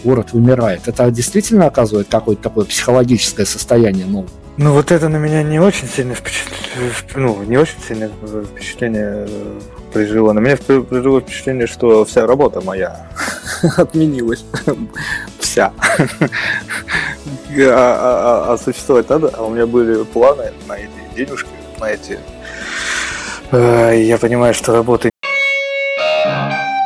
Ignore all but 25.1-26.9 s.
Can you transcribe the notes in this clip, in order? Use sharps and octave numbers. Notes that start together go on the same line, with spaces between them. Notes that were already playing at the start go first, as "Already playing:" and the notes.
C#5
D#5 F5
C#2 F#2
G5